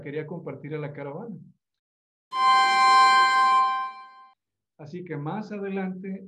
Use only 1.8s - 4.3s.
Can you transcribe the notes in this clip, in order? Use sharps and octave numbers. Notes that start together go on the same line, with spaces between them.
G5 C6